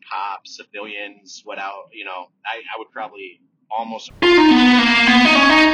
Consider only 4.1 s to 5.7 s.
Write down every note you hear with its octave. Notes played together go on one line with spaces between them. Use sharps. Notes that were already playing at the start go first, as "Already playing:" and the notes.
F4
D#4
B3
A#3
B3
D#4
C#4
D#4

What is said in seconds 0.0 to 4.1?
Pop, civilians, what out, you know, I, I would probably almost